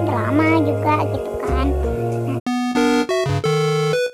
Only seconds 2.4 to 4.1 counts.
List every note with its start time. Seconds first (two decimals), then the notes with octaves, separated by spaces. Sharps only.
2.47 B3
2.75 B3 D4 A#4
3.09 F#4 E5
3.26 G2 C#3
3.44 D#3 A4
3.93 B4